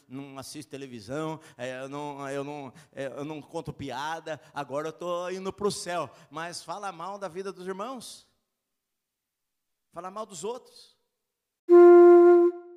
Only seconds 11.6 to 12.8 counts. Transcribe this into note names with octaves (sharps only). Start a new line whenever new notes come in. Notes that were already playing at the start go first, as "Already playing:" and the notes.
F4